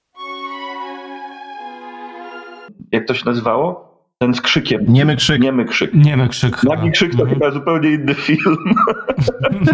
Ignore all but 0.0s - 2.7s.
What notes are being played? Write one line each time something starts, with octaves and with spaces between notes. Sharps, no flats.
C#4 F#4 C#6
B5
G#5
B3 F4 G#4
F6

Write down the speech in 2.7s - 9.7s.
jak to się nazywało? Ten z krzykiem. Niemy krzyk. Niemy krzyk. Niemy krzyk. Nagi krzyk to mhm. chyba zupełnie inny film.